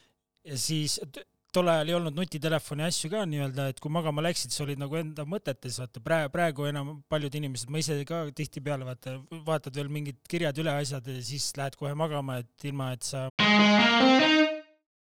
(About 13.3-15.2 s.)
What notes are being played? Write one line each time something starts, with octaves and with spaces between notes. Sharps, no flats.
G#3
G#3
A#3
C4
D#4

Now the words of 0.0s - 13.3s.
ja siis tol ajal ei olnud nutitelefoni asju ka nii-öelda, et kui magama läksid, sa olid nagu enda mõtetes, vaata praegu, praegu enam paljud inimesed, ma ise ka tihtipeale vaata, vaatad veel mingid kirjad üle asjad ja siis lähed kohe magama, et ilma, et sa